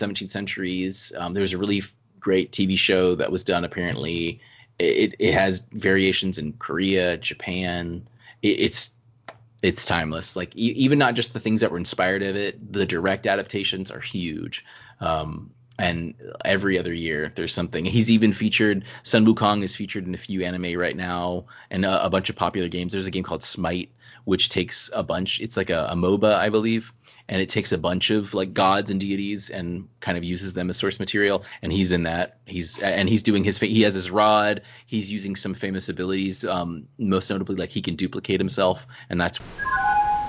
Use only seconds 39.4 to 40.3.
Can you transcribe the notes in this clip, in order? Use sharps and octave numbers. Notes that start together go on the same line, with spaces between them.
G#6
C6
F#6
G5
G#5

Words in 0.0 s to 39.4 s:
17th centuries. Um, there was a really great TV show that was done apparently. It, it has variations in Korea, Japan. It, it's it's timeless. Like e- even not just the things that were inspired of it, the direct adaptations are huge. Um, and every other year there's something. He's even featured. Sun Wukong is featured in a few anime right now, and a, a bunch of popular games. There's a game called Smite, which takes a bunch. It's like a, a MOBA, I believe, and it takes a bunch of like gods and deities and kind of uses them as source material and he's in that. He's and he's doing his he has his rod. He's using some famous abilities um, most notably like he can duplicate himself and that's